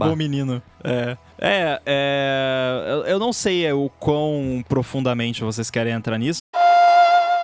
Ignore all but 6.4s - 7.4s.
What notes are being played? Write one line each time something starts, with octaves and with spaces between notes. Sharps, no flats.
F5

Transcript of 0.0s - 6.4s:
de bom menino. É. É, é, eu não sei o quão profundamente vocês querem entrar nisso.